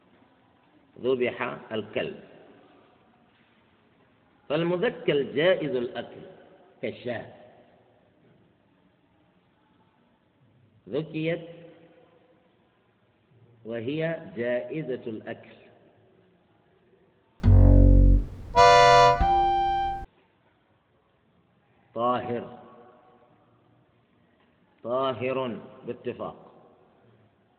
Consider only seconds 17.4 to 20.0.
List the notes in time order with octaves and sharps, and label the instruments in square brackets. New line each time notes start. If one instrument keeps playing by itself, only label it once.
[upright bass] F#1
[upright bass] C3 [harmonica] B4 D5 F5
[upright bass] F4 [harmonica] G5